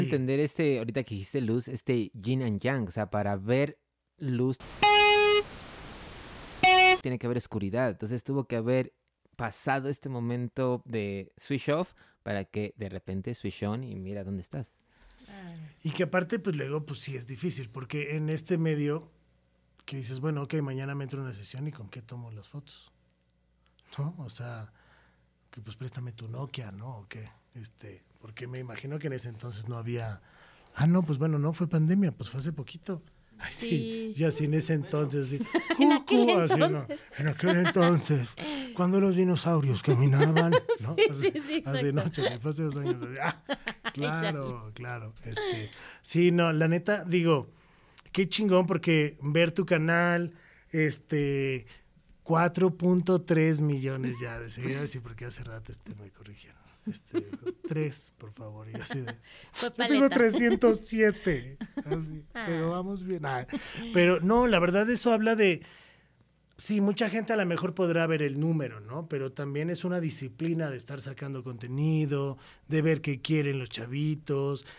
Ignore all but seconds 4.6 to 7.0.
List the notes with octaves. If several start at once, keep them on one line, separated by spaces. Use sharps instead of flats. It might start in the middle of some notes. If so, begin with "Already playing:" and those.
G#4
F#4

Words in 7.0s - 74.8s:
tiene que haber oscuridad, entonces tuvo que haber pasado este momento de switch off para que de repente switch on y mira dónde estás. Y que aparte, pues luego, pues sí es difícil, porque en este medio que dices, bueno, ok, mañana me entro a una sesión y con qué tomo las fotos. ¿No? O sea, que pues préstame tu Nokia, ¿no? O qué, este, porque me imagino que en ese entonces no había, ah, no, pues bueno, no fue pandemia, pues fue hace poquito. Ay, sí, Sí. ya sí, en ese entonces, sí. En aquel así, ¿no? entonces. En aquel entonces, cuando los dinosaurios caminaban, ¿no? Sí, así, sí, sí, así, exacto. no, che, fue hace dos años. así, ah, claro, claro. Este, sí, no, la neta, digo, qué chingón porque ver tu canal, este, 4.3 millones ya de seguidores, sí, porque hace rato este, me corrigieron. Este, 3, por favor. Y así de, Fue yo tengo paleta. 307. así, pero vamos bien. Ah, pero no, la verdad eso habla de, sí, mucha gente a lo mejor podrá ver el número, ¿no? Pero también es una disciplina de estar sacando contenido, de ver qué quieren los chavitos,